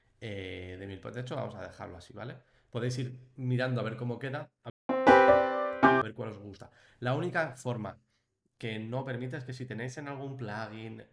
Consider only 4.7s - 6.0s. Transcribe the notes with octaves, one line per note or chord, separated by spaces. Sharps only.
C4
C4 G4 B4 G#5
D5
C3 G#5 D6 G6